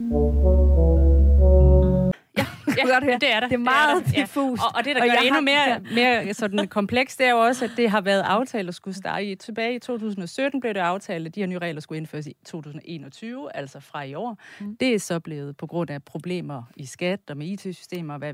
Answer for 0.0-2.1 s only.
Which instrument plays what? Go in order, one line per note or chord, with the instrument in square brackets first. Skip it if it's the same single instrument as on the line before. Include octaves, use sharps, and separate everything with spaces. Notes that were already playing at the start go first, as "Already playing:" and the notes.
Already playing: [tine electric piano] A#3
[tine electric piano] C#2 [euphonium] D3
[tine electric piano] C#2
[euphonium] F#3
[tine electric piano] C#2
[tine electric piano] C#2 [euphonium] E3
[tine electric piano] C#2
C#2
[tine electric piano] C#2 [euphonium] F#3
[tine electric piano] C#3
F#3